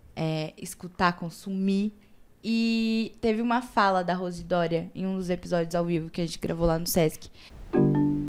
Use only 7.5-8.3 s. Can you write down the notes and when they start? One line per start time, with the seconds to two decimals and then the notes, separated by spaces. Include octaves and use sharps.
7.73 D3 G3 B3 D4 F4 G4
7.95 D4